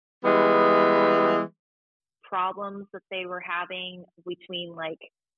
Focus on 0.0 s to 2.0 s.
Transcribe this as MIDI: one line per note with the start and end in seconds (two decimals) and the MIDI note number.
0.24 1.41 52
0.24 1.41 55
0.24 1.41 56
0.24 1.41 59